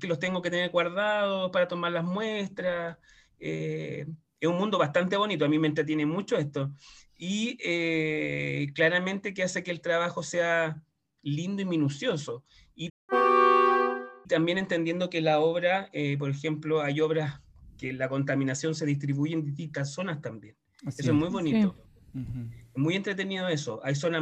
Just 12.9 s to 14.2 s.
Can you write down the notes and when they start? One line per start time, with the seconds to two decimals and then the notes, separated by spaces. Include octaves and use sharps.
13.11 B3 F#4 G4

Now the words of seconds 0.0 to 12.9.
los tengo que tener guardados para tomar las muestras. Eh, es un mundo bastante bonito, a mí me entretiene mucho esto. Y eh, claramente que hace que el trabajo sea lindo y minucioso. Y